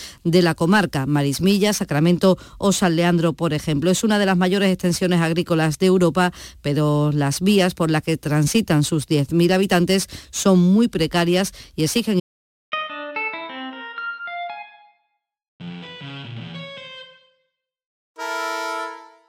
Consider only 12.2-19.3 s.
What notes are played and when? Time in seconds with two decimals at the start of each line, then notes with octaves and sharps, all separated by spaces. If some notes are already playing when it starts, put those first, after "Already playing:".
12.73 D#5
12.89 D4
13.16 A4
13.33 E4
13.49 C4
13.73 A#4
13.98 F6
14.27 F5
14.50 G#5
15.60 F2
15.82 B4
16.02 C#3
16.24 A#2
16.41 E2
16.55 C#5
16.78 C5
18.19 E4 A4 A#4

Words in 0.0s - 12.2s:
de la comarca, Marismilla, Sacramento o San Leandro, por ejemplo. Es una de las mayores extensiones agrícolas de Europa, pero las vías por las que transitan sus 10.000 habitantes son muy precarias y exigen